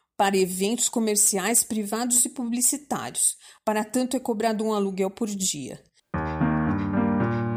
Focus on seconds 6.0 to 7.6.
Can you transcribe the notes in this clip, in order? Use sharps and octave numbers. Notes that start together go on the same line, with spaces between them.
D#2
D#3 A#3
G2
G3 A#3
A#2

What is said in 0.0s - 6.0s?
para eventos comerciais, privados e publicitários. Para tanto, é cobrado um aluguel por dia.